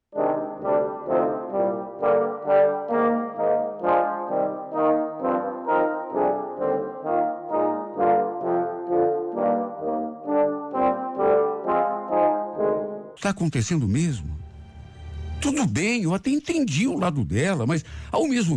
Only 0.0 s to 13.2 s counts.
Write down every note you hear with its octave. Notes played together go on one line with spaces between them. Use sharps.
C3 D#3 G#3 D4
D2 C3 G3 D4
D2 C3 F3 C4 D#4
C2 A#2 G3
G2 D3 G3 A#3
D3 G3 D4 G4
G#2 D#3 A#3
G#2 D#3 A#3 D#4
F3 G#3 D4 G#4 C5
C3 D#3 G3 C4
D#3 A#3 D#4
G2 F3 C4
F3 C4 D#4 A#4
F2 C3 G3 D4 G#4
D#2 D3 G3 C4
D#3 A#3 F4
A#2 G#3 D#4 A#4
G2 D3 G3 A#3 F4
F2 C3 F3
F2 D3 F3
G2 D#3 G3 A#3
D#2 D#3 A#3
D3 G3 D4
A#2 G3 C4
D2 D3 G3
F3 G#3 C4 F4
F3 G#3 D#4 G#4 C5
D2 C3 D#3 G#3